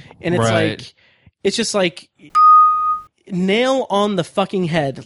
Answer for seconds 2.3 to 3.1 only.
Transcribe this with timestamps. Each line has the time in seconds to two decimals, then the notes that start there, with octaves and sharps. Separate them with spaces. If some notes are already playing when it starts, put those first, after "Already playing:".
2.35 D#6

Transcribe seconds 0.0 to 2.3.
and it's Right. like it's just like